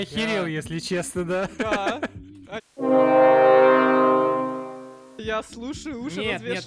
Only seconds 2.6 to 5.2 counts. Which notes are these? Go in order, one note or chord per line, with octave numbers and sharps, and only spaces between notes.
C3 D#3 C4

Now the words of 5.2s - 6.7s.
я слушаю, уши Нет, нет,